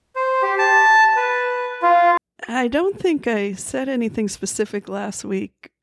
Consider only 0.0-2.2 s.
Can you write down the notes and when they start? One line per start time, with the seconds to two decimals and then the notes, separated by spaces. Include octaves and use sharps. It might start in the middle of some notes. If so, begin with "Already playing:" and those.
0.16 C5
0.42 G4
0.59 A5
1.16 B4
1.82 F4